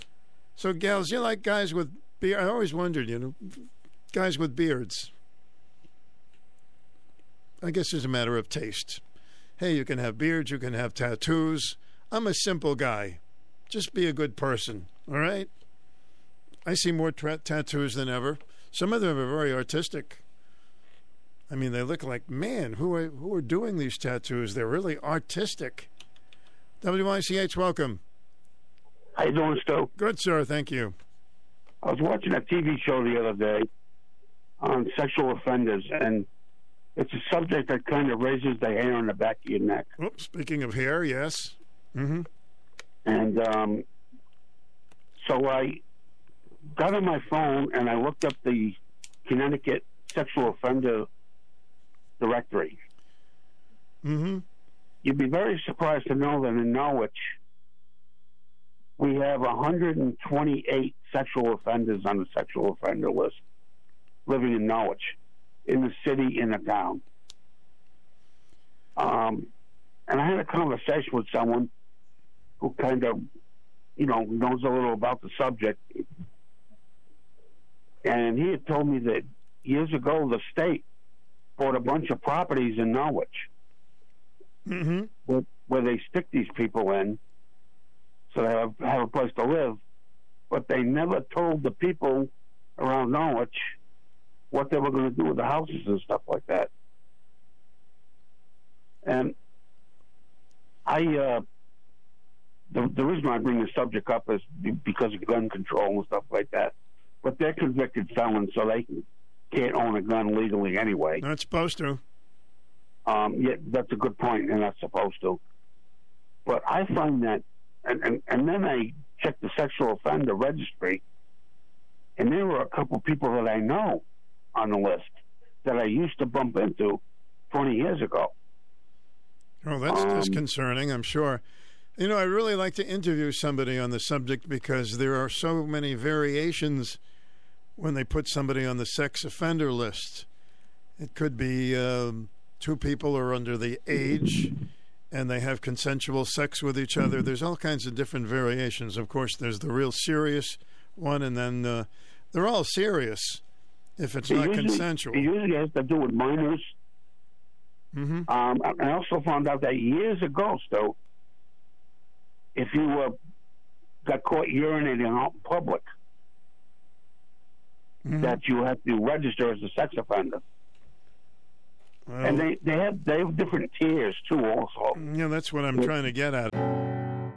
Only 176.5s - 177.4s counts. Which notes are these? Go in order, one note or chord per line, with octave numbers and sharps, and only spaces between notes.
G1 B2 C#4 A4 G5